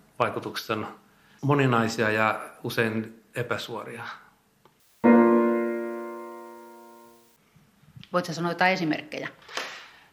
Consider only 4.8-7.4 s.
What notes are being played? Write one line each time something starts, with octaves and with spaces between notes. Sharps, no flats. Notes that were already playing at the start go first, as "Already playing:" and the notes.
A#3 D4 F4 B4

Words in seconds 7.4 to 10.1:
Voitko sanoa jotain esimerkkejä?